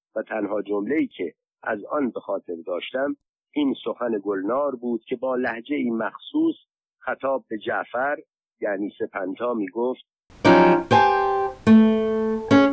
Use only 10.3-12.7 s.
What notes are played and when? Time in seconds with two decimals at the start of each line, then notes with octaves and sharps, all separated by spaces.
10.45 F3 F#3 C#4 D#4 G4 D5
10.91 G4 C5 G#5 A5
11.67 A3
12.51 C#4 G#4